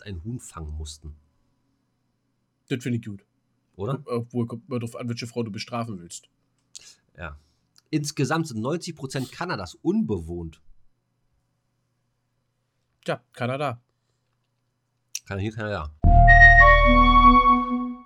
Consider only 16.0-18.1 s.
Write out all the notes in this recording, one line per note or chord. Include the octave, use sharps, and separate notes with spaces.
D#1 F5
A#6
D5 C#6
B3